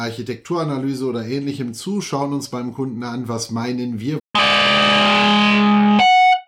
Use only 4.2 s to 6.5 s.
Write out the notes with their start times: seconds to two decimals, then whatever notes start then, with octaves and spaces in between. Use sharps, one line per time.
4.35 G#3 D5
5.99 F#5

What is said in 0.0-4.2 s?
Architekturanalyse oder ähnlichem zu, schauen uns beim Kunden an, was meinen wir,